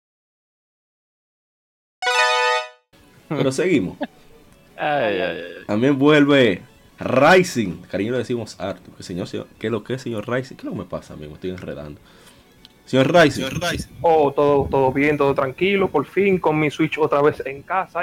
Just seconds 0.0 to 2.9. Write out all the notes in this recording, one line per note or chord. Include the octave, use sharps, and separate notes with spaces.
B4 D#5 F#5 A5 D#6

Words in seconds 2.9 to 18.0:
Pero seguimos. Ay, ay, ay. También vuelve Rising. Cariño le decimos. ¿Qué, señor, señor, ¿Qué es lo que es, señor Rising? ¿Qué es lo que me pasa, amigo? Me estoy enredando. Señor Rising. Señor Rising. Oh, todo, todo bien, todo tranquilo. Por fin con mi Switch otra vez en casa.